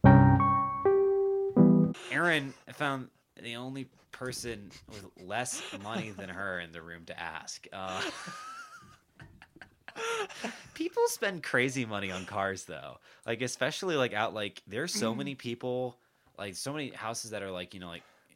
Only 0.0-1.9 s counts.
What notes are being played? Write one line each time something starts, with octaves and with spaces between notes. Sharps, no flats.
C2 G2 C#4 G5 A#5
C#6
G4
E3 G3 B3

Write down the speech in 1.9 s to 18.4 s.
Aaron found the only person with less money than her in the room to ask. Uh, people spend crazy money on cars though. Like especially like out like there's so many people like so many houses that are like, you know, like